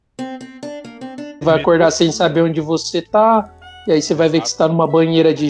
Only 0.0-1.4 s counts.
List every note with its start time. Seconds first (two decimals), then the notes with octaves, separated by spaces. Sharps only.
0.19 C4
0.41 C4
0.63 D4
0.84 A#3
1.01 C4
1.18 D4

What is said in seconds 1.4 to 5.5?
vai acordar tudo. sem saber onde você tá. E aí você vai ver que você tá numa banheira de